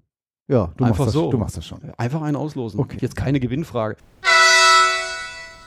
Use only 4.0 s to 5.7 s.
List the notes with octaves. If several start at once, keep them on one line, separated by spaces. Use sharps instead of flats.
F#4 B4 E5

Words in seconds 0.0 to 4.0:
Ja, du, Einfach machst, das, so. du machst das schon. Einfach einen auslosen. Okay. Jetzt keine Gewinnfrage.